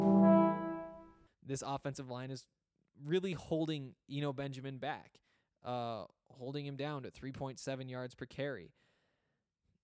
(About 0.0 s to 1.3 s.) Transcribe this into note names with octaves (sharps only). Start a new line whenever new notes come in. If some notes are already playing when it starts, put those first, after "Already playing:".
Already playing: A2 E3 G3
E4